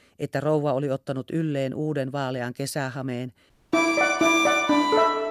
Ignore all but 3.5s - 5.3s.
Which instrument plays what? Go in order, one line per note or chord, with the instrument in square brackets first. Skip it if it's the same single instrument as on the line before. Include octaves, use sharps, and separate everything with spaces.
[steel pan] E4 [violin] D6
[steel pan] D5 F#5
[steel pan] E4 [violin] D6
[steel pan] D5 F#5
[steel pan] D4 [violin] B5
[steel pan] A4
E5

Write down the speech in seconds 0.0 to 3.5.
että rouva oli ottanut ylleen uuden vaalean kesähameen,